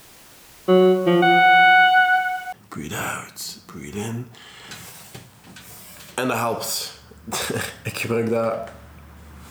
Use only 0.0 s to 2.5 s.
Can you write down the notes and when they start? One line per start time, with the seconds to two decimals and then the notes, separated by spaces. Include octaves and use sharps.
0.68 F#3
1.06 F3
1.22 F#5